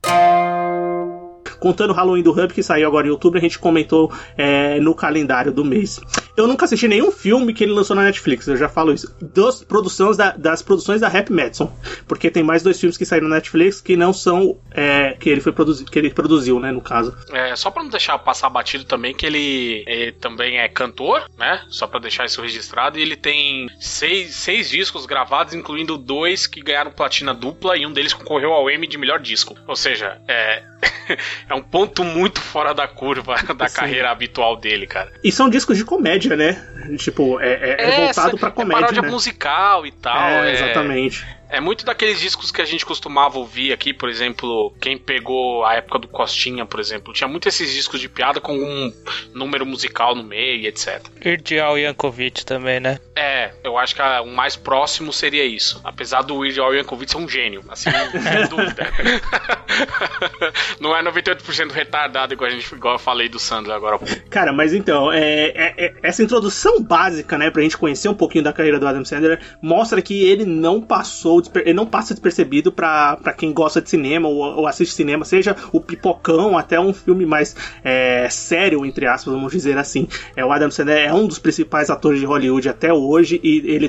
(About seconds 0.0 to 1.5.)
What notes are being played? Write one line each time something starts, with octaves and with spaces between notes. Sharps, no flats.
F3 F4 D#5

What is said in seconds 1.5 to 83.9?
Contando o Halloween do Hub, que saiu agora em outubro, a gente comentou é, no calendário do mês. Eu nunca assisti nenhum filme que ele lançou na Netflix, eu já falo isso. Das produções da, das produções da Rap Madison. Porque tem mais dois filmes que saíram na Netflix que não são. É, que ele foi produzi que ele produziu, né, no caso. É, só pra não deixar passar batido também, que ele, ele também é cantor, né? Só pra deixar isso registrado. E ele tem seis, seis discos gravados, incluindo dois que ganharam platina dupla e um deles concorreu ao Emmy de melhor disco. Ou seja, é. é um ponto muito fora da curva da Sim. carreira habitual dele, cara. E são discos de comédia, né? Tipo, é, é, é, é voltado pra comédia. É paródia né? musical e tal. É, exatamente. É muito daqueles discos que a gente costumava ouvir aqui, por exemplo, quem pegou a época do Costinha, por exemplo, tinha muito esses discos de piada com um número musical no meio, etc. Irdial Yankovic também, né? É, eu acho que a, o mais próximo seria isso. Apesar do Irdial Yankovic ser um gênio, assim, sem dúvida. Não é 98% retardado igual, a gente, igual eu falei do Sandro agora. Cara, mas então, é, é, é, essa introdução básica, né, pra gente conhecer um pouquinho da carreira do Adam Sandler, mostra que ele não passou ele não passa despercebido para quem gosta de cinema ou, ou, assiste cinema, seja o Pipocão até um filme mais é, sério, entre aspas, vamos dizer assim. É, o Adam Sandler é um dos principais atores de Hollywood até hoje e ele